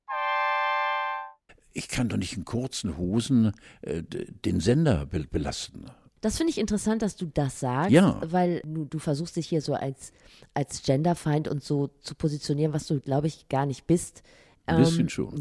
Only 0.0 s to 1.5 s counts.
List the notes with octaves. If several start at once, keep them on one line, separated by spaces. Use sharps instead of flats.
D5 G5 A5 C6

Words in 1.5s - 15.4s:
ich kann doch nicht in kurzen Hosen äh, den Sender be belasten. Das finde ich interessant, dass du das sagst, Ja. weil du, du versuchst dich hier so als, als Genderfeind und so zu positionieren, was du, glaube ich, gar nicht bist. Ein bisschen schon.